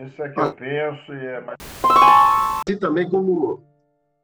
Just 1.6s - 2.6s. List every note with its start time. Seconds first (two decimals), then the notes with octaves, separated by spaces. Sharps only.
1.84 C6
1.90 E6
1.96 C#6
2.02 G#5
2.08 A5